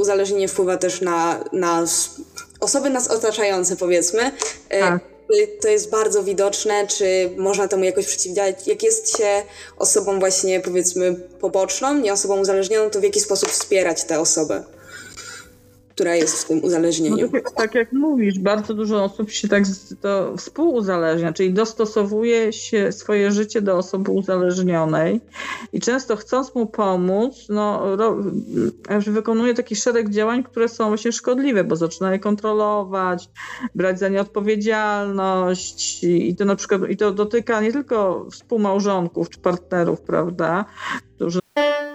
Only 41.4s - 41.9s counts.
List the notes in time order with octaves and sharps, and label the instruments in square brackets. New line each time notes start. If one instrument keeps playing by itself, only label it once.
[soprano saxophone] D4